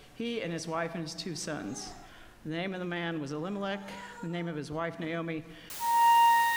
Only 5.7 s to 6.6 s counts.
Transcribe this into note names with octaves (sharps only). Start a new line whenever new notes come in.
A#5